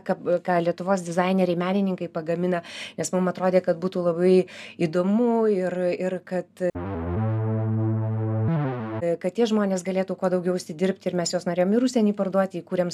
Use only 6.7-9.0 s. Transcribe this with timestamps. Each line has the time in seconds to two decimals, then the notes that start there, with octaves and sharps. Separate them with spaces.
6.75 F2
6.85 G2
6.95 E2
7.06 F2
7.16 A2
8.48 E3
8.56 D3
8.64 C3
8.72 B2
8.80 A2